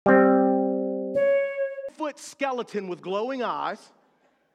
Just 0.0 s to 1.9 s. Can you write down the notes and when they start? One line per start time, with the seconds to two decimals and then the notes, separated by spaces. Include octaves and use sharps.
0.06 G3 C4
1.15 C#5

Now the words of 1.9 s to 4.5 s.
foot skeleton with glowing eyes,